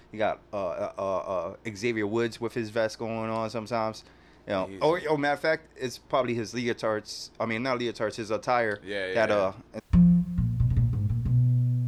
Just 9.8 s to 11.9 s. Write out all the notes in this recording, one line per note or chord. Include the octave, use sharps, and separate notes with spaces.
F3
A#2
B2
B2
A#2
G#2
A#2
B2